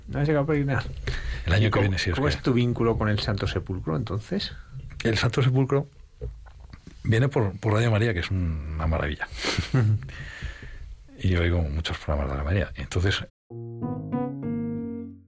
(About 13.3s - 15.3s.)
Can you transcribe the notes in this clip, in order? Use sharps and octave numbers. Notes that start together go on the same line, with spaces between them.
A#2
G#1 B3
C#3 B3
G#1 A#3
F#2